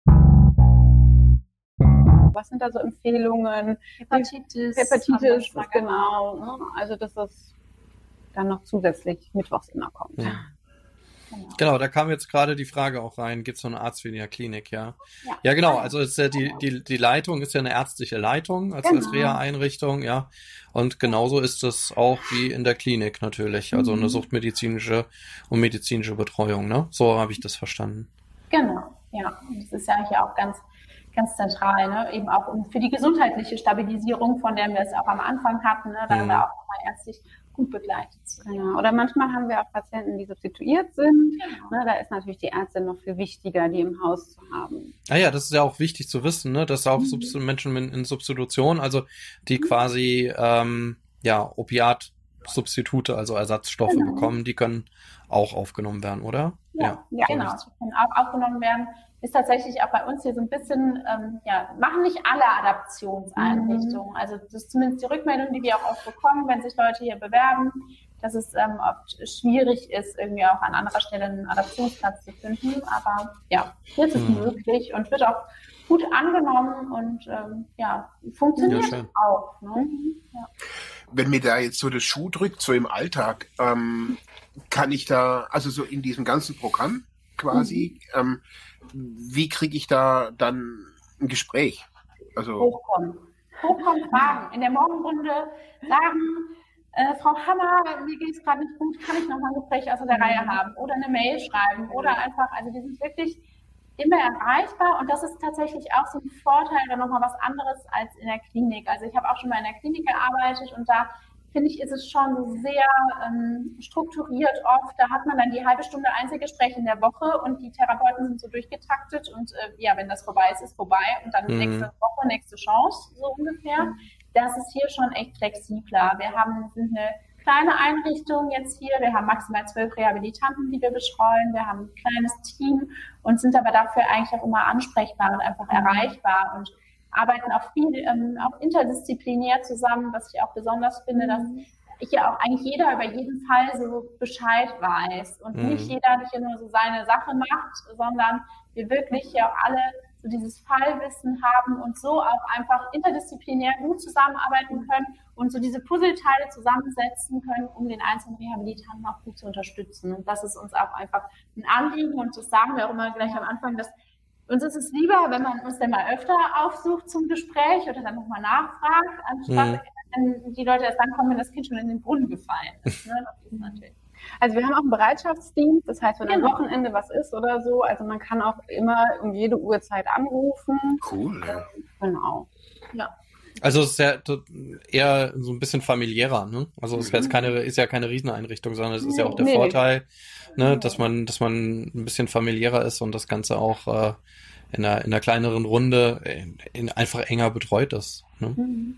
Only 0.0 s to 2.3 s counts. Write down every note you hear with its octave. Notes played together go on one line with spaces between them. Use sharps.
F#1 C#2 E3 G#3
B1
C#2 C3
A#1 D#2 D3 E3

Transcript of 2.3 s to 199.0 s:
Was sind da so Empfehlungen? Hepatitis. Hepatitis, genau. ne? Also dass das dann noch zusätzlich mittwochs immer kommt. Ja. Genau. Genau, da kam jetzt gerade die Frage auch rein, gibt es so eine Arztweniger Klinik, ja? Ja. Ja, genau, also ist ja die, die, die Leitung ist ja eine ärztliche Leitung als, als Genau. Reha-Einrichtung, ja. Und genauso ist es auch wie in der Klinik natürlich, also Mhm. eine suchtmedizinische und medizinische Betreuung, ne? So habe ich das verstanden. Genau, ja. Und das ist ja hier auch ganz, ganz zentral, ne? eben auch für die gesundheitliche Stabilisierung, von der wir es auch am Anfang hatten, ne? da Mhm. wir auch mal ärztlich gut begleitet zu werden. Genau. Oder manchmal haben wir auch Patienten, die substituiert sind. Genau. Ne, da ist natürlich die Ärztin noch viel wichtiger, die im Haus zu haben. Ah ja, das ist ja auch wichtig zu wissen, ne? dass auch Mhm. Menschen in, Substitution, also die quasi ähm, ja Opiatsubstitute, also Ersatzstoffe Genau. bekommen, die können auch aufgenommen werden, oder? Ja, Ja. genau. Die können auch aufgenommen werden. Ist tatsächlich auch bei uns hier so ein bisschen, ähm, ja, machen nicht alle Adaptionseinrichtungen. Also das ist zumindest die Rückmeldung, die wir auch oft bekommen, wenn sich Leute hier bewerben, dass es ähm, oft schwierig ist, irgendwie auch an anderer Stelle einen Adaptionsplatz zu finden. Aber ja, hier ist es Mhm. möglich und wird auch gut angenommen und ähm, ja, funktioniert Ja, auch. Ne? Wenn mir da jetzt so der Schuh drückt, so im Alltag, ähm, kann ich da, also so in diesem ganzen Programm quasi, ähm, wie kriege ich da dann ein Gespräch. Also hochkommen. Hochkommen, fragen. In der Morgenrunde sagen, äh, Frau Hammer, mir geht es gerade nicht gut, kann ich noch mal ein Gespräch aus der Reihe haben? Oder eine Mail schreiben oder einfach, also die sind wirklich immer erreichbar und das ist tatsächlich auch so ein Vorteil oder nochmal was anderes als in der Klinik. Also ich habe auch schon mal in der Klinik gearbeitet und da finde ich, ist es schon sehr ähm, strukturiert oft. Da hat man dann die halbe Stunde Einzelgespräch in der Woche und die Therapeuten sind so durchgetaktet und äh, ja, wenn das vorbei ist, ist vorbei und dann mhm. nächste Woche, nächste Chance, so ungefähr. Das ist hier schon echt flexibler. Wir haben, sind eine kleine Einrichtung jetzt hier. Wir haben maximal zwölf Rehabilitanten, die wir betreuen. Wir haben ein kleines Team und sind aber dafür eigentlich auch immer ansprechbar und einfach erreichbar und arbeiten auch viel ähm, auch interdisziplinär zusammen, was ich auch besonders finde, dass hier auch eigentlich jeder über jeden Fall so Bescheid weiß und mhm. nicht jeder hier nur so seine Sache macht, sondern wir wirklich hier auch alle so dieses Fallwissen haben und so auch einfach interdisziplinär gut zusammenarbeiten können und so diese Puzzleteile zusammensetzen können, um den einzelnen Rehabilitanten auch gut zu unterstützen. Und das ist uns auch einfach ein Anliegen und das sagen wir auch immer gleich am Anfang, dass uns ist es lieber, wenn man uns dann mal öfter aufsucht zum Gespräch oder dann nochmal nachfragt, anstatt mhm. wenn die Leute erst dann kommen, wenn das Kind schon in den Brunnen gefallen ist. Ne? Das ist natürlich also wir haben auch einen Bereitschaftsdienst, das heißt, wenn genau. am Wochenende was ist oder so, also man kann auch immer um jede Uhrzeit anrufen. Cool. Ja. Genau. Ja. Also es ist ja eher so ein bisschen familiärer, ne? Also es ist jetzt mhm. keine, ist ja keine Rieseneinrichtung, sondern es ist ja auch der nee. Vorteil, ne, dass man, dass man ein bisschen familiärer ist und das Ganze auch äh, in einer, in einer kleineren Runde in, in einfach enger betreut ist. Ne? Mhm.